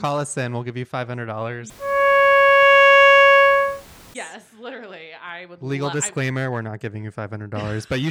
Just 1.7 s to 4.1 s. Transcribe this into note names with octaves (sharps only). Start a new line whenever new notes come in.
C#5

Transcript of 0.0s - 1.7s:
call us in. We'll give you five hundred dollars.